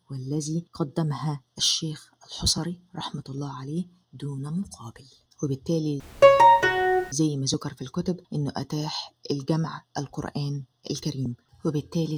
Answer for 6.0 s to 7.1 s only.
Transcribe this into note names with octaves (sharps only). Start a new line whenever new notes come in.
C#5
A#5
F#4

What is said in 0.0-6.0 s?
والذي قدمها الشيخ الحصري رحمة الله عليه دون مقابل. وبالتالي